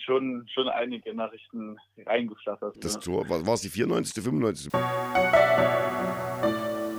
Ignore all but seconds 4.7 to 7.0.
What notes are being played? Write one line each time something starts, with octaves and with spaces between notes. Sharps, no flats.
B2 C#5
F#3 F#5
E5
D5
B2 C#5
F#3
A2 D5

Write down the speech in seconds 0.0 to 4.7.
schon, schon einige Nachrichten reingeflattert. Das ne? Tor, war es die 94., 95.